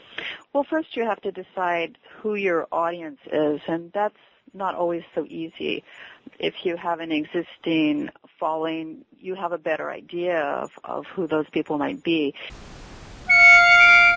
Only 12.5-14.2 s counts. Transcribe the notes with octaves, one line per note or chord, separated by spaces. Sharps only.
F5 C#7
D7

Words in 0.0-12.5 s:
Well, first you have to decide who your audience is, and that's not always so easy. If you have an existing following, you have a better idea of, of who those people might be.